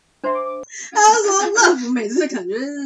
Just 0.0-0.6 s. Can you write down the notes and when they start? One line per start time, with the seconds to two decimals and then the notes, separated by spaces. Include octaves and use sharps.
0.24 D4 C5 E5 C6
0.35 D6
0.46 D6